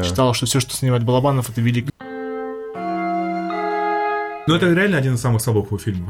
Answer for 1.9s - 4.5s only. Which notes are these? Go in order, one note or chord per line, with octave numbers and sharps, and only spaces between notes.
C4 A4
F#3 E4 F5
G#4 E5 D#6